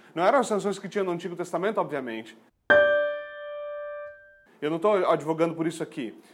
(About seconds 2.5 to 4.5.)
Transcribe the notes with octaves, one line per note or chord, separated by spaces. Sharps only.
D5 G6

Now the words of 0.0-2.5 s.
Não eram as sanções que tinha no Antigo Testamento, obviamente.